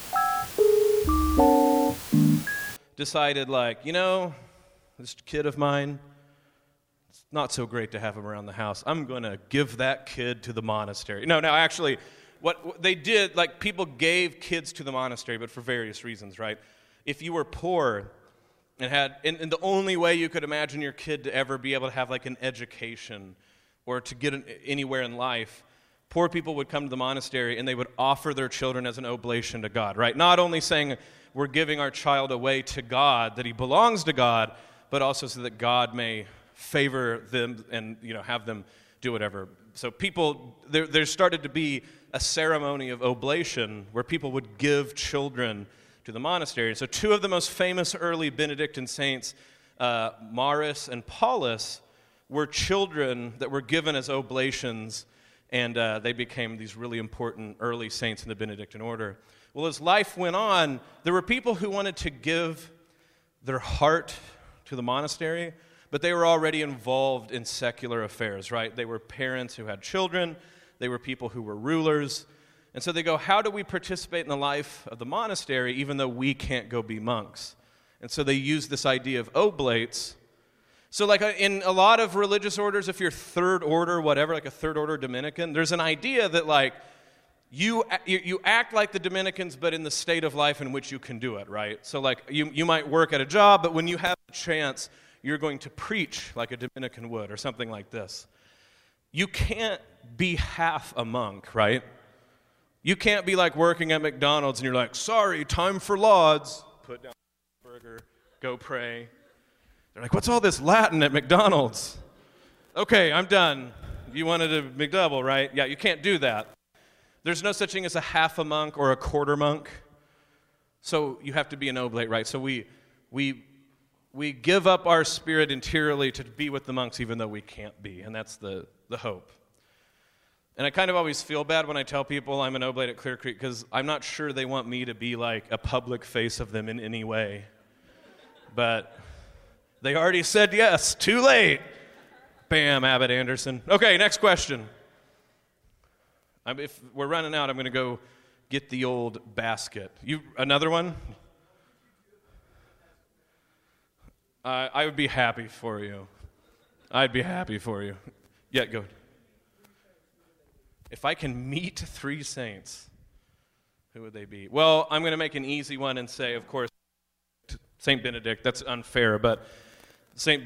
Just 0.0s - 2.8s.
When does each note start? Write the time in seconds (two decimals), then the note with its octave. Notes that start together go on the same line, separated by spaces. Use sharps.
0.13 F#5 G5 E6 G#6
0.58 G#4 A4
1.05 G1 C#2 D#4 D6
1.37 C4 D4 A#4 C#5 F#5 A5
2.13 D#3 G#3 A#3 D4
2.47 G#6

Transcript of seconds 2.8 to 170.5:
decided, like, you know, this kid of mine, it's not so great to have him around the house. I'm going to give that kid to the monastery. No, no, actually, what, they did, like, people gave kids to the monastery, but for various reasons, right? If you were poor, and had and, and, the only way you could imagine your kid to ever be able to have like an education or to get an, anywhere in life poor people would come to the monastery and they would offer their children as an oblation to god right not only saying we're giving our child away to god that he belongs to god but also so that god may favor them and you know have them do whatever so people there, there started to be a ceremony of oblation where people would give children to the monastery. So, two of the most famous early Benedictine saints, uh, and Paulus, were children that were given as oblations, and uh, they became these really important early saints in the Benedictine order. Well, as life went on, there were people who wanted to give their heart to the monastery, but they were already involved in secular affairs, right? They were parents who had children, they were people who were rulers. And so they go, How do we participate in the life of the monastery even though we can't go be monks? And so they use this idea of oblates. So, like uh, in a lot of religious orders, if you're third order, whatever, like a third order Dominican, there's an idea that, like, you, you act like the Dominicans, but in the state of life in which you can do it, right? So, like, you, you might work at a job, but when you have a chance, you're going to preach like a Dominican would, or something like this. You can't be half a monk, right? You can't be like working at McDonald's and you're like, sorry, time for lauds. Put down the burger, go pray. They're like, what's all this Latin at McDonald's? Okay, I'm done. You wanted a McDouble, right? Yeah, you can't do that. There's no such thing as a half a monk or a quarter monk. So you have to be an oblate, right? So we, we, we give up our spirit interiorly to be with the monks even though we can't be. And that's the, the hope. And I kind of always feel bad when I tell people I'm an oblate at Clear Creek because I'm not sure they want me to be like a public face of them in any way. But they already said yes. Too late. Bam, Abbot Anderson. Okay, next question. I'm, if we're running out, I'm going to go get the old basket. You another one? Uh, I would be happy for you. I'd be happy for you. Yeah, go. If I can meet three saints, who would they be? Well, I'm going to make an easy one and say, of course, St. Benedict. That's unfair, but St.